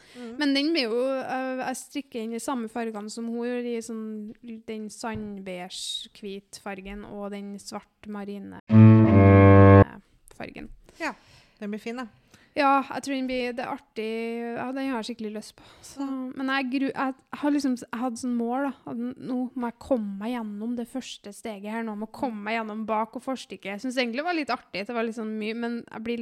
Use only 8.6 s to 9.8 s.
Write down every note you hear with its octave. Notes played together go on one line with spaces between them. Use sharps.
A2
G2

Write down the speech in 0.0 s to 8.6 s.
Mm. Men den blir jo uh, Jeg strikker inn i samme fargene som hun gjør, i sånn den sandbeige-hvit fargen og den svart